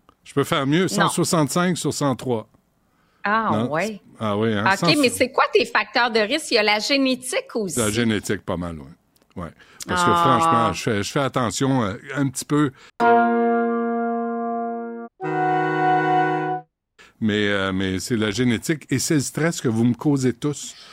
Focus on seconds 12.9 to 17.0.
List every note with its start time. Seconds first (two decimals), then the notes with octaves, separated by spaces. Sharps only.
13.00 A#3 F4
15.23 D#3 F#4 B4 F#5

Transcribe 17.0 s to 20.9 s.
mais, euh, mais c'est la génétique et c'est le stress que vous me causez tous,